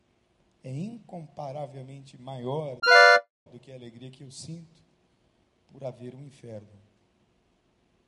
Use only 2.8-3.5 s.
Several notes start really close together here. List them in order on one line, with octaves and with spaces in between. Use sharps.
F6 B4 F5 D5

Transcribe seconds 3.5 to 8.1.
do que a alegria que eu sinto por haver um inferno.